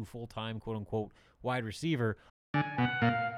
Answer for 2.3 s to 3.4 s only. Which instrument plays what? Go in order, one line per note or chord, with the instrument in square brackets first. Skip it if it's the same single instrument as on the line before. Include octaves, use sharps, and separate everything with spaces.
[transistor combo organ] D3 [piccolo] G#5
[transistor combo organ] B2 [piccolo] F#5
[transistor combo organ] A#2 [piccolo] F5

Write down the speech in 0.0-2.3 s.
full time quote unquote wide receiver